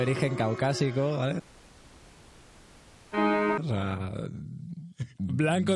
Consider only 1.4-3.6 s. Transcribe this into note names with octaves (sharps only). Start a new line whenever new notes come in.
G#3 D#4